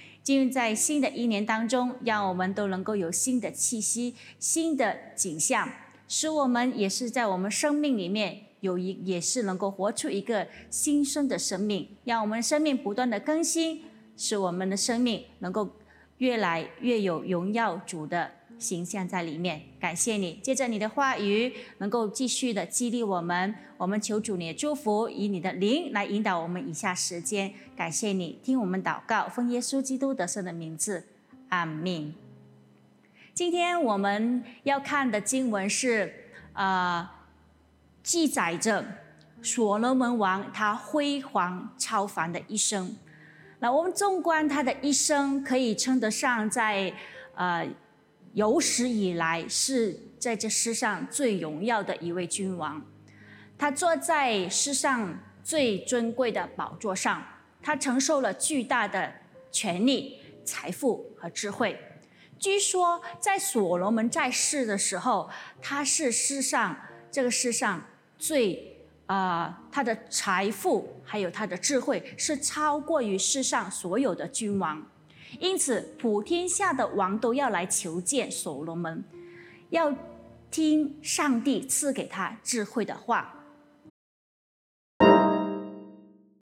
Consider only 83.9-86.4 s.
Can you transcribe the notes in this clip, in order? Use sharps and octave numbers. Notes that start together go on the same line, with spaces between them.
G3 A3 D#4 E4 C5 A#5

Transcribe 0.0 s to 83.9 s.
进入在新的一年当中，让我们都能够有新的气息、新的景象。使我们也是在我们生命里面有一，也是能够活出一个新生的生命，让我们生命不断的更新，使我们的生命能够越来越有荣耀主的形象在里面。感谢你，借着你的话语，能够继续的激励我们。我们求主你的祝福，以你的灵来引导我们以下时间。感谢你，听我们祷告，奉耶稣基督得胜的名字，阿门。今天我们要看的经文是，呃，记载着所罗门王他辉煌超凡的一生。那我们纵观他的一生，可以称得上在呃有史以来是在这世上最荣耀的一位君王。他坐在世上最尊贵的宝座上，他承受了巨大的权力、财富和智慧。据说，在所罗门在世的时候，他是世上这个世上最啊，他的财富还有他的智慧是超过于世上所有的君王，因此普天下的王都要来求见所罗门，要听上帝赐给他智慧的话。